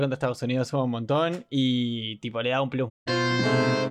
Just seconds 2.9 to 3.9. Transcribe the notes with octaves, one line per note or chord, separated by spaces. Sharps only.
B2 F4 C5
G#2 C3 A3